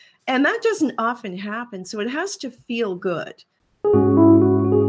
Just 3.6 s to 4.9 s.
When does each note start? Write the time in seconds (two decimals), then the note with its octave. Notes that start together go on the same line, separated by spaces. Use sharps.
3.85 G#4
3.94 G#2 G#3 C#4 F#4
4.17 E4
4.42 F#4
4.65 F#4
4.72 G#4